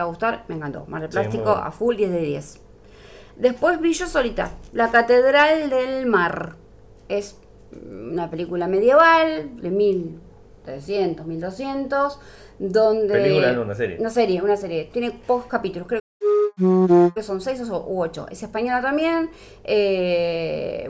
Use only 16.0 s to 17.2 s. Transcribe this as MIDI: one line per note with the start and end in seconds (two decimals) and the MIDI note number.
16.22 16.45 68
16.58 16.85 54
16.89 17.05 53